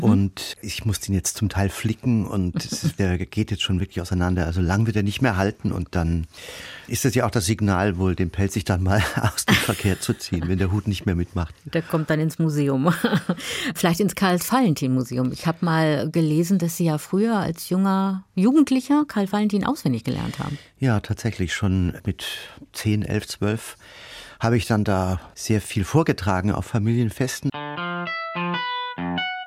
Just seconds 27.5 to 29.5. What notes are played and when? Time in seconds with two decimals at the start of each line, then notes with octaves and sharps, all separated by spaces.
27.54 D3
27.77 F3
28.07 E5
28.36 F3
28.54 B4
28.98 F2
29.18 F#5